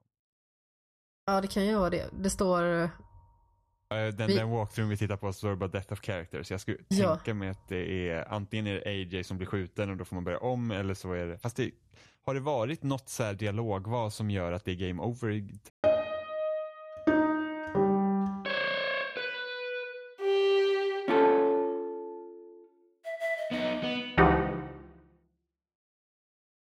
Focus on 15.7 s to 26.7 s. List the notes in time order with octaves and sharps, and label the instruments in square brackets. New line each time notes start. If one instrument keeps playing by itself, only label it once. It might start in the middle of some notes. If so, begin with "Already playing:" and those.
[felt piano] D#5
D#4
G3
[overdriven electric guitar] C5 C#5
B4
[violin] G4
[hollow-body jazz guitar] C#4 F4 A4
[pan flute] E5
E5
D#5
[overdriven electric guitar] B3 D#4 [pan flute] D#5
[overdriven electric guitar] B3
[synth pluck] C#2 E3 F3 D#4 G4 F#5